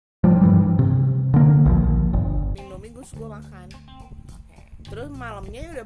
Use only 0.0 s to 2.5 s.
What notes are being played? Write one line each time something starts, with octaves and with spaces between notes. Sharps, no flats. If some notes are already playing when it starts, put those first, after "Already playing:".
F3 G3
G2 E3 G3
C3
D3 A#3
A#1 D#2 F3
G1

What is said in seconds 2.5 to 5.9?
indomie gue gue makan. Terus malamnya ya udah